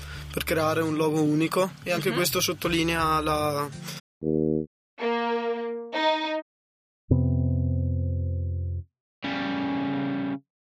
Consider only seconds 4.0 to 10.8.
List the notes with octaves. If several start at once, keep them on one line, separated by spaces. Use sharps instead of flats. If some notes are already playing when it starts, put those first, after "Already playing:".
D#2
A#3
D#4
F2 C3 B3
C#3 G3